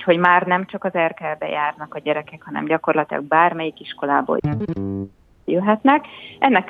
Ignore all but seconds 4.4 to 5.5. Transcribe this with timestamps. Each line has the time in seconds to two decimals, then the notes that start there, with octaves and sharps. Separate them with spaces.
4.44 D3
4.52 A2
4.60 G#3
4.68 E3
4.76 G2